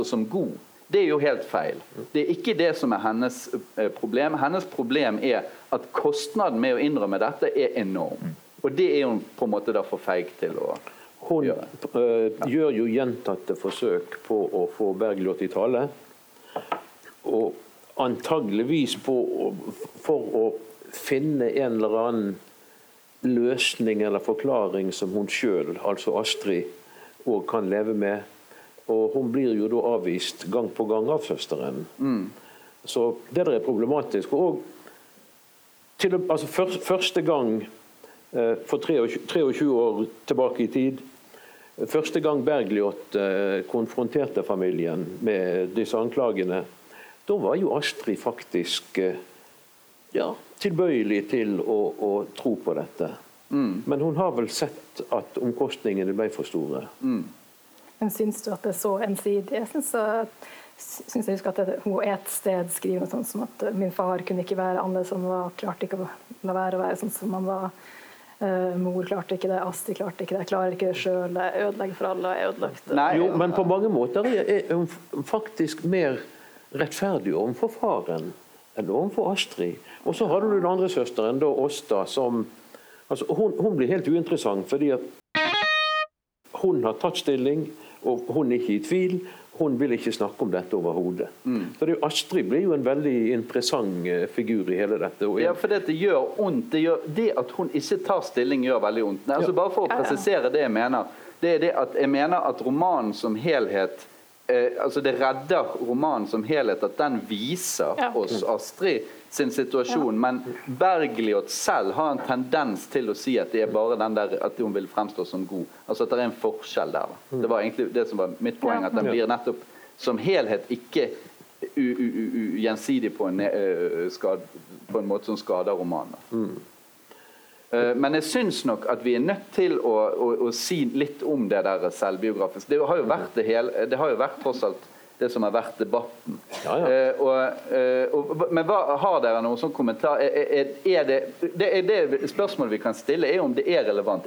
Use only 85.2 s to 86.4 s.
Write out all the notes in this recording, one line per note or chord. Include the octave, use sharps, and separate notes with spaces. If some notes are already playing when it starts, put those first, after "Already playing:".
D#4
F4
G#4
D#5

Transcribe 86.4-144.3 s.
hun har tatt stilling, og hun er ikke i tvil. Hun vil ikke snakke om dette overhodet. Så det er Astrid blir jo en veldig interessant eh, figur i hele dette. Og Ja, for det, det gjør vondt. Det, gjør, det at hun ikke tar stilling, gjør veldig vondt. Altså, ja. Bare for å presisere det jeg mener. Det er det at jeg mener at romanen som helhet eh, altså Det redder romanen som helhet at den viser Ja. oss Astrid sin situasjon, men Bergljot selv har en tendens til å si at det er bare den der at hun vil fremstå som god. Altså at det er en forskjell der. da. Det var egentlig det som var mitt poeng, Ja. at den blir nettopp som helhet ikke u- u- u- u- gjensidig på en, uh, skad, på en måte som skader romanen. Eh, Men jeg syns nok at vi er nødt til å, å, å si litt om det der selvbiografisk. Det har jo vært det hele, det har jo vært tross alt det som har vært debatten. Ja, ja. Eh, og, eh, og, men hva, har dere noen sånn kommentar? Er, er, er det, det, er det spørsmålet vi kan stille, er om det er relevant.